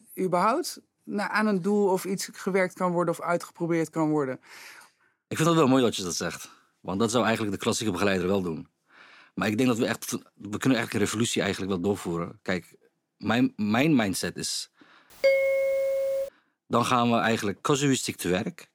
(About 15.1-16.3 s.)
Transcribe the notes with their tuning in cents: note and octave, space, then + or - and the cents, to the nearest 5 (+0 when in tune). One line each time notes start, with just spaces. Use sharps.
C#5 -35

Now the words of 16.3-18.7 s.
Dan gaan we eigenlijk casuïstiek te werk.